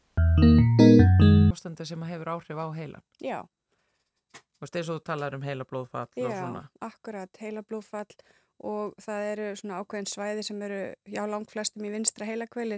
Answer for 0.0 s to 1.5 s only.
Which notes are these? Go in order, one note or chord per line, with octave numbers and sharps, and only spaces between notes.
E2
D#3 A#3
A#2
G#3 B3 D#4 A#4
F#2
D#3 G#3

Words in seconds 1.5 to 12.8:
ástandi sem hefur áhrif á heila. Já. Þú veist, eins og þú talar um heila blóðfall já, og svona. Já, akkurat, heila blóðfall og það eru svona ákveðin svæði sem eru, já, langt flestum í vinstra heilakveili